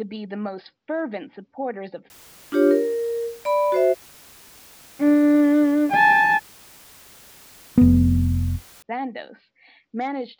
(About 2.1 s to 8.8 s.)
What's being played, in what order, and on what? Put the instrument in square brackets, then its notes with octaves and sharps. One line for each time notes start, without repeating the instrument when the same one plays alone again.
[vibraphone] D4 F4 G4 C#5
A#4
D5 B5
F#4 C5 E5
[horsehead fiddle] D4
G#5 A5
[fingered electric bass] F1 B3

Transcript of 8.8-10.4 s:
Thandos managed